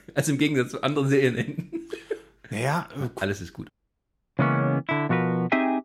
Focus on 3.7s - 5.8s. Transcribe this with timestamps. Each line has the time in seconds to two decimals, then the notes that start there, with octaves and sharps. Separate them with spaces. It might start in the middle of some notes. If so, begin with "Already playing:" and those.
4.39 C#3 E3 G#3 A#3 B3 C#4
4.89 D3 E4
5.09 B2 F3 F#4 A#4 B4
5.52 C4 D#4 G4 G#4 E5 G#5